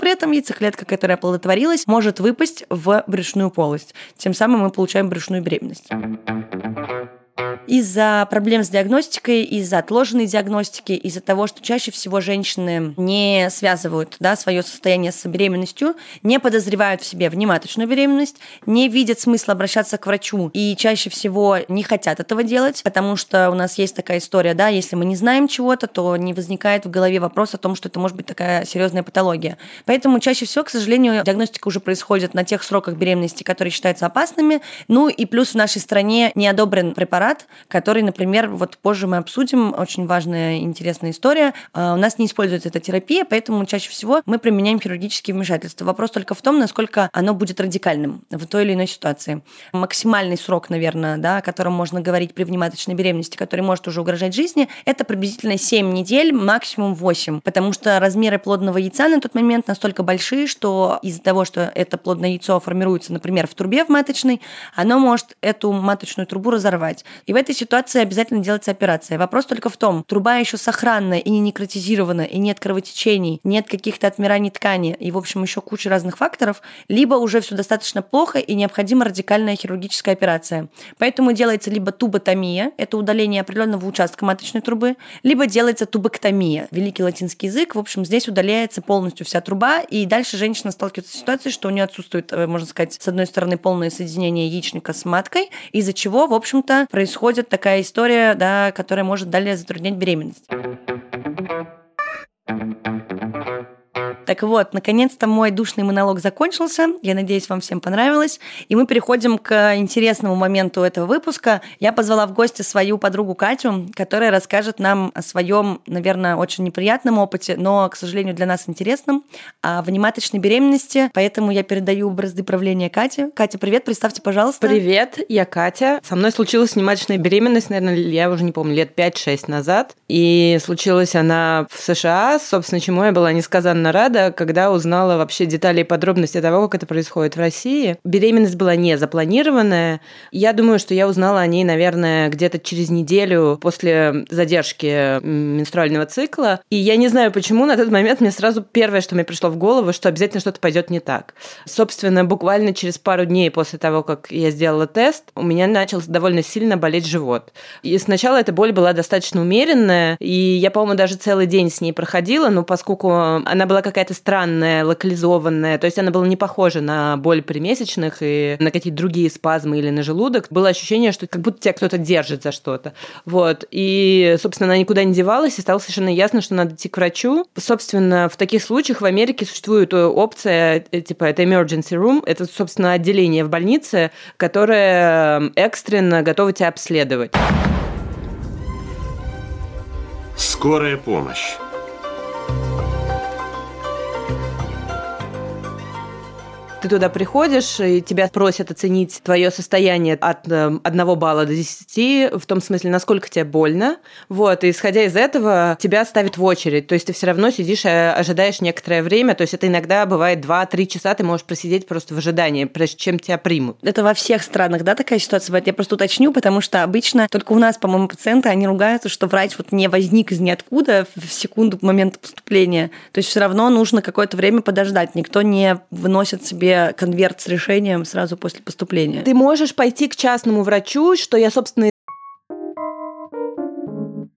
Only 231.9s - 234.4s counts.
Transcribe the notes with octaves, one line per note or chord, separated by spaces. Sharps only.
C#6
D#4 F4 G4
D#4 D#5 E5 B5 C6
D4 A#4 B4
C#4 D4 E4 F4
D#3 G#3 A3 C#4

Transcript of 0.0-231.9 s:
при этом яйцеклетка, которая оплодотворилась, может выпасть в брюшную полость. Тем самым мы получаем брюшную беременность беременность из-за проблем с диагностикой, из-за отложенной диагностики, из-за того, что чаще всего женщины не связывают да, свое состояние с беременностью, не подозревают в себе внематочную беременность, не видят смысла обращаться к врачу и чаще всего не хотят этого делать, потому что у нас есть такая история, да, если мы не знаем чего-то, то не возникает в голове вопрос о том, что это может быть такая серьезная патология. Поэтому чаще всего, к сожалению, диагностика уже происходит на тех сроках беременности, которые считаются опасными. Ну и плюс в нашей стране не одобрен препарат, который, например, вот позже мы обсудим, очень важная интересная история. А, у нас не используется эта терапия, поэтому чаще всего мы применяем хирургические вмешательства. Вопрос только в том, насколько оно будет радикальным в той или иной ситуации. Максимальный срок, наверное, да, о котором можно говорить при внематочной беременности, который может уже угрожать жизни, это приблизительно 7 недель, максимум 8, потому что размеры плодного яйца на тот момент настолько большие, что из-за того, что это плодное яйцо формируется, например, в трубе в маточной, оно может эту маточную трубу разорвать. И в этой ситуации обязательно делается операция. Вопрос только в том, труба еще сохранная и не некротизирована, и нет кровотечений, нет каких-то отмираний ткани, и, в общем, еще куча разных факторов, либо уже все достаточно плохо и необходима радикальная хирургическая операция. Поэтому делается либо туботомия, это удаление определенного участка маточной трубы, либо делается тубоктомия, великий латинский язык. В общем, здесь удаляется полностью вся труба, и дальше женщина сталкивается с ситуацией, что у нее отсутствует, э, можно сказать, с одной стороны, полное соединение яичника с маткой, из-за чего, в общем-то, происходит происходит такая история, да, которая может далее затруднять беременность. Так вот, наконец-то мой душный монолог закончился. Я надеюсь, вам всем понравилось. И мы переходим к интересному моменту этого выпуска. Я позвала в гости свою подругу Катю, которая расскажет нам о своем, наверное, очень неприятном опыте, но, к сожалению, для нас интересном, о внематочной беременности. Поэтому я передаю бразды правления Кате. Катя, привет, представьте, пожалуйста. Привет, я Катя. Со мной случилась внематочная беременность, наверное, я уже не помню, лет 5-6 назад. И случилась она в США, собственно, чему я была несказанно рада, когда узнала вообще детали и подробности того, как это происходит в России. Беременность была не запланированная. Я думаю, что я узнала о ней, наверное, где-то через неделю после задержки менструального цикла. И я не знаю, почему на тот момент мне сразу первое, что мне пришло в голову, что обязательно что-то пойдет не так. Собственно, буквально через пару дней после того, как я сделала тест, у меня начал довольно сильно болеть живот. И сначала эта боль была достаточно умеренная, и я, по-моему, даже целый день с ней проходила, но поскольку она была какая-то странная, локализованная, то есть она была не похожа на боль при месячных и на какие-то другие спазмы или на желудок, было ощущение, что как будто тебя кто-то держит за что-то. Вот. И, собственно, она никуда не девалась, и стало совершенно ясно, что надо идти к врачу. Собственно, в таких случаях в Америке существует опция, э, типа, это emergency room, это, собственно, отделение в больнице, которое экстренно готово тебя обследовать. Скорая помощь. Ты туда приходишь, и тебя просят оценить твое состояние от 1 э, балла до 10, в том смысле, насколько тебе больно. Вот, и исходя из этого, тебя ставят в очередь. То есть ты все равно сидишь и ожидаешь некоторое время. То есть это иногда бывает 2-3 часа, ты можешь просидеть просто в ожидании, прежде чем тебя примут. Это во всех странах, да, такая ситуация бывает? Я просто уточню, потому что обычно только у нас, по-моему, пациенты, они ругаются, что врач вот не возник из ниоткуда в секунду момента поступления. То есть все равно нужно какое-то время подождать. Никто не выносит себе конверт с решением сразу после поступления. Ты можешь пойти к частному врачу, что я, собственно,